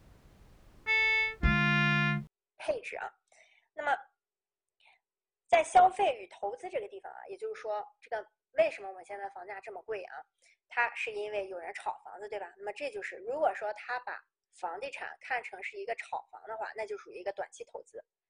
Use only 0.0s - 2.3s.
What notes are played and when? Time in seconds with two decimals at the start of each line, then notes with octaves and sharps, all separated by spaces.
0.87 A4
1.43 D3 G#3 F4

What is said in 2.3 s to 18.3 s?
配置啊。那么在消费与投资这个地方啊，也就是说这个。为什么我们现在房价这么贵啊？它是因为有人炒房子，对吧？那么这就是，如果说他把房地产看成是一个炒房的话，那就属于一个短期投资，